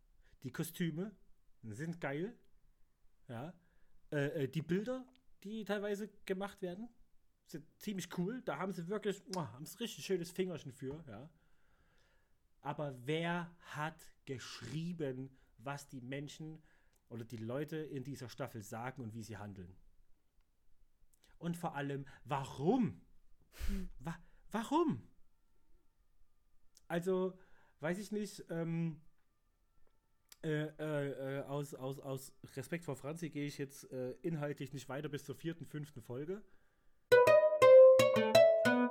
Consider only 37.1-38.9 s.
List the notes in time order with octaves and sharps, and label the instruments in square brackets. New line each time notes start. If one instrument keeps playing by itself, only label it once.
[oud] B4
D#5
C5
C#5
A3
E5
B3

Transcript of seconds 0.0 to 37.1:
Die Kostüme sind geil. Ja. Äh, äh, die Bilder, die teilweise gemacht werden, sind ziemlich cool. Da haben sie wirklich, oh, haben sie richtig schönes Fingerchen für, ja. Aber wer hat geschrieben, was die Menschen oder die Leute in dieser Staffel sagen und wie sie handeln? Und vor allem, warum? Wa warum? Also, weiß ich nicht, ähm, äh, äh, äh, aus, aus, aus Respekt vor Franzi gehe ich jetzt äh, inhaltlich nicht weiter bis zur vierten, fünften Folge.